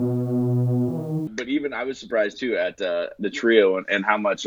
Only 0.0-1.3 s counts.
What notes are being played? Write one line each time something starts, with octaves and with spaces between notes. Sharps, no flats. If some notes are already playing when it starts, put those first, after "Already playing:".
Already playing: B2
E3
D#3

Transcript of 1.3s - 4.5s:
but even I was surprised too at uh, the trio and, and how much